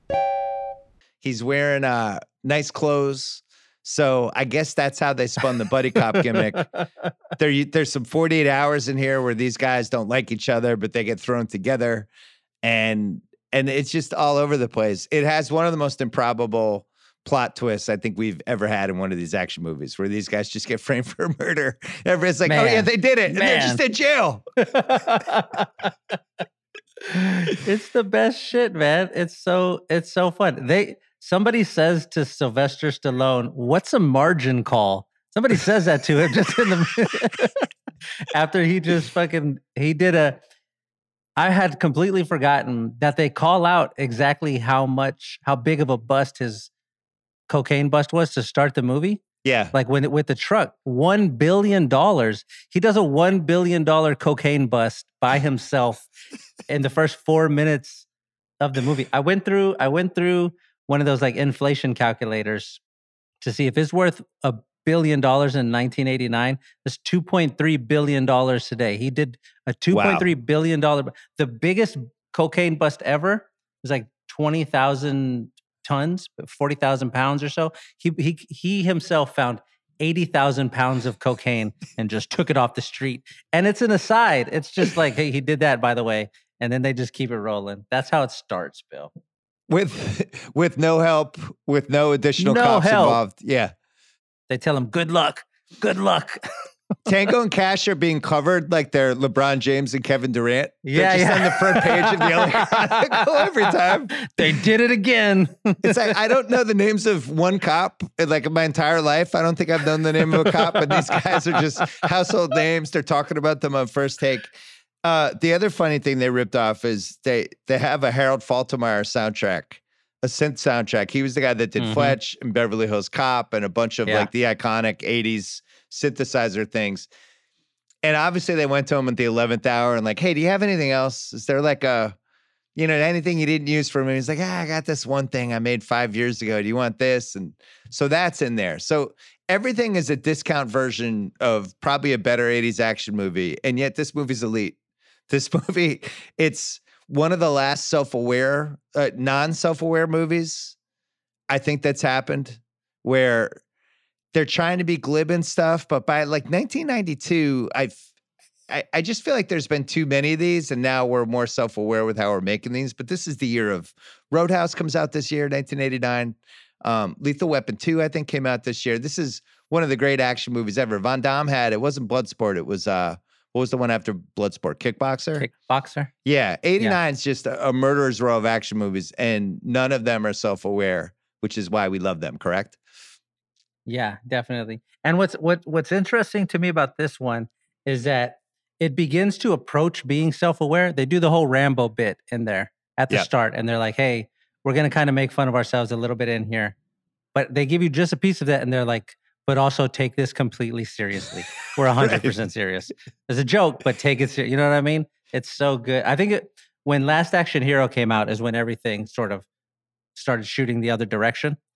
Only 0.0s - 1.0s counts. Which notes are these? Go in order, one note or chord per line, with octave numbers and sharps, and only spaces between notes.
C#5 E5 F#5 G5